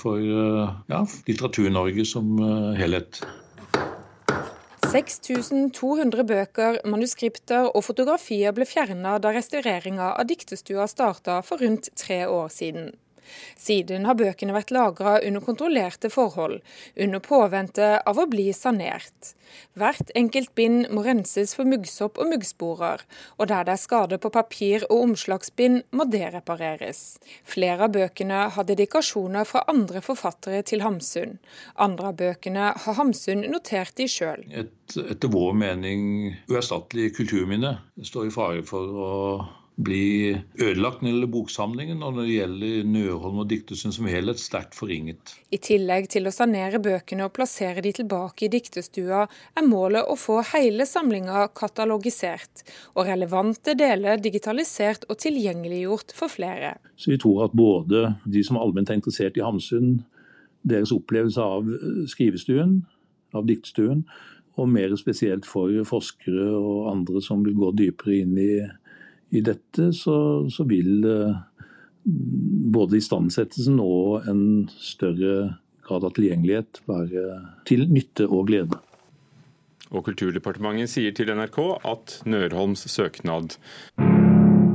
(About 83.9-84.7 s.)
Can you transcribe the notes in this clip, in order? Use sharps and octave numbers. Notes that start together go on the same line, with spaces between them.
G#2 C#3 F3 F#3 G#3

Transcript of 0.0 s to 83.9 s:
for eh, ja, Litteratur-Norge som helhet. 6200 bøker, manuskripter og fotografier ble fjerna da restaureringa av Diktestua starta for rundt tre år siden. Siden har bøkene vært lagra under kontrollerte forhold, under påvente av å bli sanert. Hvert enkelt bind må renses for muggsopp og muggsporer, og der det er skader på papir og omslagsbind, må det repareres. Flere av bøkene har dedikasjoner fra andre forfattere til Hamsun. Andre av bøkene har Hamsun notert de sjøl. Et etter vår mening uerstattelig kulturminne står i fare for å bli ødelagt når det gjelder boksamlingen, og når det gjelder Nørholm og Diktestuen som helhet, sterkt forringet. I tillegg til å sanere bøkene og plassere de tilbake i diktestua, er målet å få hele samlinga katalogisert, og relevante deler digitalisert og tilgjengeliggjort for flere. Så vi tror at både de som allment er interessert i Hamsun, deres opplevelse av skrivestuen, av diktstuen, og mer spesielt for forskere og andre som vil gå dypere inn i i dette, så, så vil eh, både istandsettelsen og en større grad av tilgjengelighet være til nytte og glede. Og Kulturdepartementet sier til NRK at Nørholms søknad